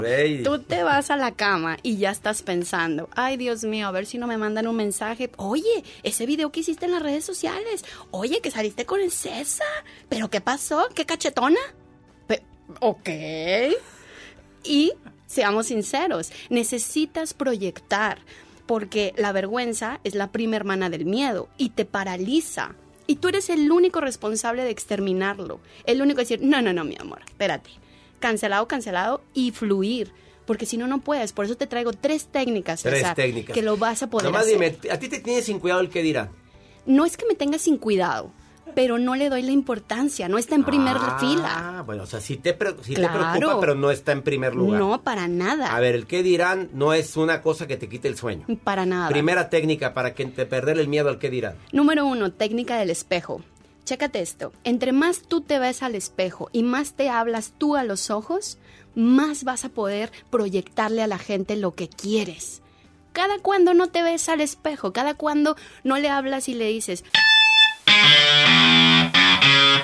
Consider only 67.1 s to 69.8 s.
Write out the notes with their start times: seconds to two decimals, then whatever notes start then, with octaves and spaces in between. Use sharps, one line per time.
67.15 A5
67.89 G#3
68.03 D3
68.46 E2
69.15 F#2
69.43 C#3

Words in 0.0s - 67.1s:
rey. Tú te vas a la cama y ya estás pensando, ay Dios mío, a ver si no me mandan un mensaje. Oye, ese video que hiciste en las redes sociales. Oye, que saliste con el César. ¿Pero qué pasó? ¿Qué cachetona? Pe- ok. Y seamos sinceros, necesitas proyectar. Porque la vergüenza es la prima hermana del miedo y te paraliza. Y tú eres el único responsable de exterminarlo. El único de decir, no, no, no, mi amor, espérate. Cancelado, cancelado y fluir. Porque si no, no puedes. Por eso te traigo tres técnicas, Tres César, técnicas. que lo vas a poder Nomás hacer. dime, ¿a ti te tienes sin cuidado el que dirá? No es que me tengas sin cuidado, pero no le doy la importancia. No está en primer Ah, fila. bueno, o sea, sí te, sí te Claro. preocupa, pero no está en primer lugar. No, para nada. A ver, el que dirán no es una cosa que te quite el sueño. Para nada. Primera técnica para que te perder el miedo al que dirán. Número uno, técnica del espejo. Chécate esto. Entre más tú te ves al espejo y más te hablas tú a los ojos, más vas a poder proyectarle a la gente lo que quieres. Cada cuando no te ves al espejo, cada cuando no le hablas y le dices,